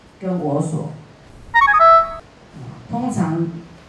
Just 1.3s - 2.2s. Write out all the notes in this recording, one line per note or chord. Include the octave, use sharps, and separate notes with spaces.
A#5
C#6
G#5
D#6
E5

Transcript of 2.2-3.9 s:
啊，通常